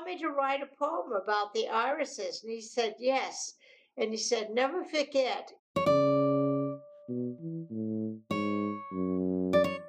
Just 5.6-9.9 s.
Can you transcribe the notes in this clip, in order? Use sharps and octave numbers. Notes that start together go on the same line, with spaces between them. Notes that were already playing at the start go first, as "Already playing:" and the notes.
C#5
C#3 D5
B2
E3
A2
G#2 C#5
F#2
D5
C#5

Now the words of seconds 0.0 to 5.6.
me to write a poem about the irises?" And he said, "Yes." And he said, "Never forget,